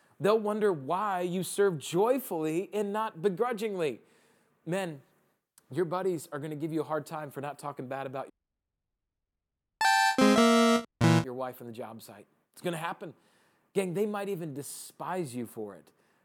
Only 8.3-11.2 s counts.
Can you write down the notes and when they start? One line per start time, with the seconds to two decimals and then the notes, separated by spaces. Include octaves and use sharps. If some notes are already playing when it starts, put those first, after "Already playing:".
9.81 G5 A5
10.18 G#3 C4
10.36 A#3 E5
11.01 A#2 E3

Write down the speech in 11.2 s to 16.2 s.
your wife on the job site. It's going to happen. Gang, they might even despise you for it,